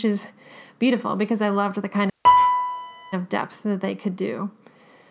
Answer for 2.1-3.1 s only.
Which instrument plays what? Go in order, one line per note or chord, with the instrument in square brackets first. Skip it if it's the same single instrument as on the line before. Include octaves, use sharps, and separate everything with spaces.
[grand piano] B5